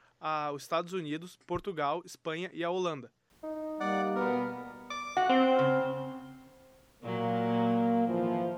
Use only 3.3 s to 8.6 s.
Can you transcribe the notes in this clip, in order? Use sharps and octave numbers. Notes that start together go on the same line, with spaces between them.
D#4
G3 A#3 D5 F#5
B2 B3 A#4
D6
F#4 F#5
C4 C5
C#3
A#2 F#3 A#3
G#1 E3 F3